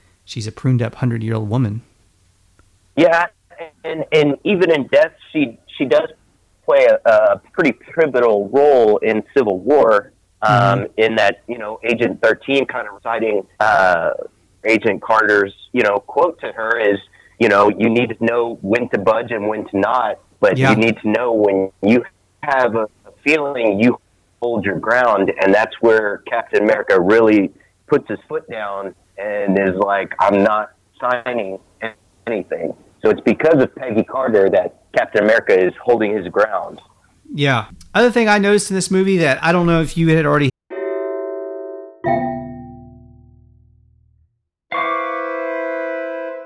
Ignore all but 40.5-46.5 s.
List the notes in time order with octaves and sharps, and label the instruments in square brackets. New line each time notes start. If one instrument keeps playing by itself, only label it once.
[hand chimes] E4 F#4 G4 A4 C#5 E5
[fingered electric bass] D#1 C#3 B3 [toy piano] F4 E5 G5
[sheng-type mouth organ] E4 B4 C5 [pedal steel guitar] F5 C#6 D6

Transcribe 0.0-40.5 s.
she's a pruned up hundred year old woman. Yeah, and and even in death, she she does play a, a pretty pivotal role in Civil War. Um, In that, you know, Agent Thirteen kind of reciting uh, Agent Carter's, you know, quote to her is, you know, you need to know when to budge and when to not, but Yeah. you need to know when you have a, a feeling you hold your ground, and that's where Captain America really puts his foot down and is like, I'm not signing anything. So it's because of Peggy Carter that Captain America is holding his ground. Yeah. Other thing I noticed in this movie that I don't know if you had already